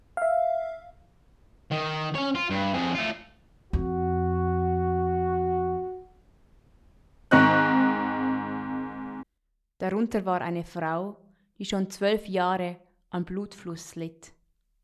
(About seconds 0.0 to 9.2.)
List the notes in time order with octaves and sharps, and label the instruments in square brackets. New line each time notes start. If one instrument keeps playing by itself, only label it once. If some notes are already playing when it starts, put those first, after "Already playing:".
[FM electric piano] E5 F5
[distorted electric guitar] D#3
C#4 C#5
F4
G2
F2 G#4
A3 F4
[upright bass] F2 [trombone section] F#4
[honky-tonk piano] G#2 D#3 C4 D#5 C#6 F#6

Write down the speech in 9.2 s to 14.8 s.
Darunter war eine Frau, die schon zwölf Jahre an Blutfluss litt.